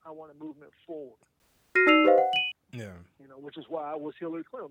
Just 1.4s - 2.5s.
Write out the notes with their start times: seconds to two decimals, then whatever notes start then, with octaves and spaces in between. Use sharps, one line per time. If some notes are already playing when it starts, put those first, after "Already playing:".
1.75 F#4 F6 A#6 C7 D#7
1.87 D#4 D5 E6 C7 D#7 F7
2.04 G4 B4 C5 D#5 F5
2.18 F#5
2.33 D#7 F#7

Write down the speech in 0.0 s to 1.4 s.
I want a movement forward.